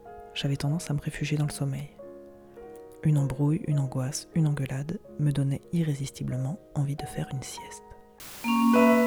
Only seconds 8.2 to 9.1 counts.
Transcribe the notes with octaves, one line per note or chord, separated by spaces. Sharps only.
A#3 C#4
B4 E5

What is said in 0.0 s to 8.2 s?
j'avais tendance à me réfugier dans le sommeil. Une embrouille, une angoisse, une engueulade me donnaient irrésistiblement envie de faire une sieste.